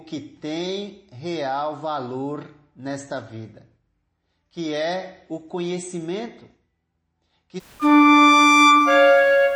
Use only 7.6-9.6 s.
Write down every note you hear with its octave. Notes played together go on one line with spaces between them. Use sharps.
D4 D6
C#5 F5
F5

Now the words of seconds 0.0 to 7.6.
que tem real valor nesta vida, que é o conhecimento que